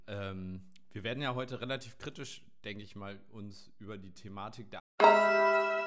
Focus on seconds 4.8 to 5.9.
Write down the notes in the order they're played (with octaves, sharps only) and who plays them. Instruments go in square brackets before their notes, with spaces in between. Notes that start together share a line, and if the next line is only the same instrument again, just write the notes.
[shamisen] G#3 A#5 [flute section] G4 B5 F6 [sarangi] E5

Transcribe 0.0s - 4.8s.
Ähm, wir werden ja heute relativ kritisch, denke ich mal, uns über die Thematik der